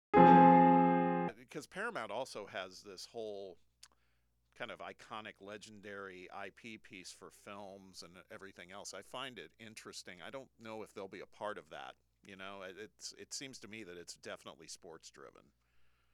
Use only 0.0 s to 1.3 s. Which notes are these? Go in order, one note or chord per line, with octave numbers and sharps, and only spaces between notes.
F3 C4 G#4